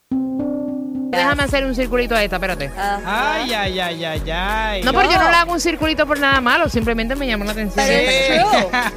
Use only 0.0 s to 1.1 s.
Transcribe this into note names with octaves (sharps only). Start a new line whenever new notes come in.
C4
D4
C4
C4